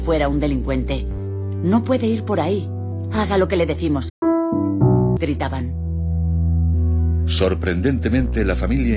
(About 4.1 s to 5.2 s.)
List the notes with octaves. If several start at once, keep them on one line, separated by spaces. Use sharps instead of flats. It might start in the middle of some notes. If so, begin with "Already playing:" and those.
E4
G2
B1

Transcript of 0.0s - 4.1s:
fuera un delincuente. No puede ir por ahí. Haga lo que le decimos,